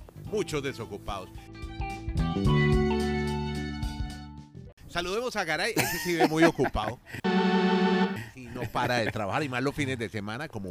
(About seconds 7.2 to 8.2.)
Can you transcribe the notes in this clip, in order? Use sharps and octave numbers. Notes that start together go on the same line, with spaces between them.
F#3 G3 A3 F#4 A4